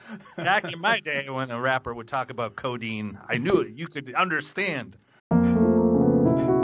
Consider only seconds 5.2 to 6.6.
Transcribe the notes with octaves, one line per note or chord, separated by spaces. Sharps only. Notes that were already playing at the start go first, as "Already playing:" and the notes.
F2 A#3
A3
F3
A#3
C#3
B3
B2 E4
F#4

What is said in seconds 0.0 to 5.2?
Back in my day when a rapper would talk about codeine i knew it. You could understand